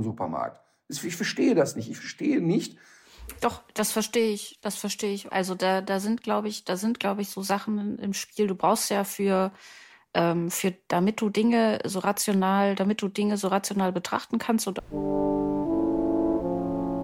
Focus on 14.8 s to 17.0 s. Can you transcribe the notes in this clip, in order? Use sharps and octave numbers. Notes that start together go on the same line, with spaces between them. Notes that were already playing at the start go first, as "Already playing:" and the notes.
D3 G3 D4
A#2 F3 A3 C#4 E4
A2 F3 C#4